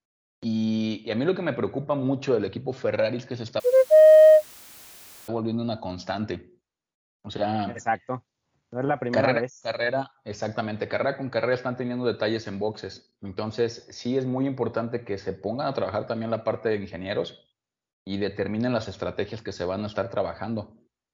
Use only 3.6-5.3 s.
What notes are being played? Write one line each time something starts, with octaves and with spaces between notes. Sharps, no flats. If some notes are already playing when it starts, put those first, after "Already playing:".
B4
C5
D#5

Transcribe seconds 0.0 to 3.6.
y, a mí lo que me preocupa mucho del equipo Ferrari es que se está